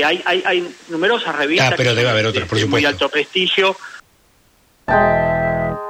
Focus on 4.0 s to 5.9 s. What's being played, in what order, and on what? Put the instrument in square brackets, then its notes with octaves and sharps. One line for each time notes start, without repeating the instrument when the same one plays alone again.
[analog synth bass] E1 [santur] G#3 G5 A5 [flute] E5